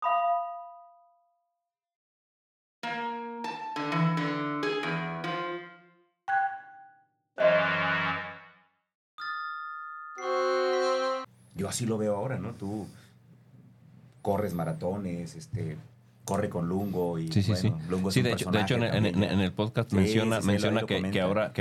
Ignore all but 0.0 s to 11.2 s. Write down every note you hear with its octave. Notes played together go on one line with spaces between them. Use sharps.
F5 B5 D#6
A#3
A5
D3
E3
D3
G#4
E2
F3
G5 F#6 G#6
F#2 E3 F#3 C5 D#5 C6
D#6 F6 A6
C4 F#4 C#6 C7
C6 B6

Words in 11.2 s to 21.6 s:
Yo así lo veo ahora, ¿no? Tú corres maratones, este, corre con Lungo y sí, sí, sí. Lungo sí, de, hecho, de hecho, en, el podcast menciona, menciona que, que, ahora que,